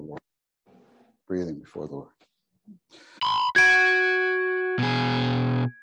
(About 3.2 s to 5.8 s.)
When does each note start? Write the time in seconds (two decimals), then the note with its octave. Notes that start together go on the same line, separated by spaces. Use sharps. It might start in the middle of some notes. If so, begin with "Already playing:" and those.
3.23 B5 C6
3.56 F#4 F#5 G#6 D7
4.79 B2 G#4